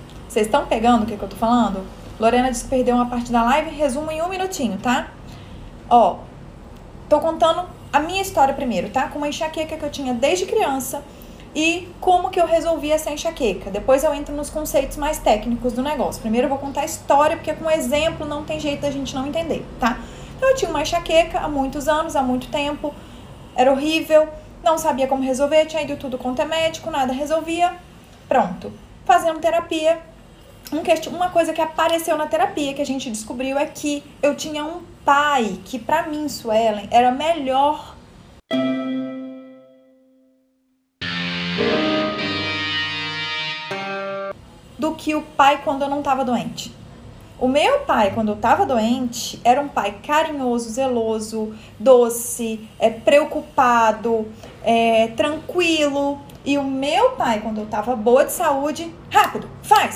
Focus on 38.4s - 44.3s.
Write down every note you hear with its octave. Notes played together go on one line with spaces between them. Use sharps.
C4 E5
F2
C#2 G#3 A#3 D4
D#4 G4
G2 A#4 D#5
G3